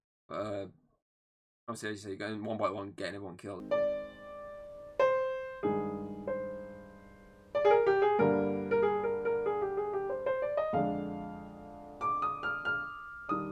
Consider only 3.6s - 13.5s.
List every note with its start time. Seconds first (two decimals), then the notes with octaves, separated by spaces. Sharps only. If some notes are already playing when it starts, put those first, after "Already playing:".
Already playing: D#3 G#3 C4
3.71 D5
4.99 C5
5.63 G2 D#3 G#3 G#4
6.27 C5
7.55 D5
7.65 G#4
7.70 A#4
7.86 G4
8.02 G#4
8.19 G2 D3 G3 A#3 A#4
8.71 A#4
8.82 G#4
9.03 A#4
9.25 A#4
9.46 G#4
9.62 G4
9.77 G#4
9.93 G4
10.10 C5
10.26 C5
10.42 D5
10.57 D#5
10.73 F2 D3 G#3 D4 F5
12.01 D6
12.22 D#6
12.43 F6
12.65 F6
13.28 D#3 G3 D4 D#6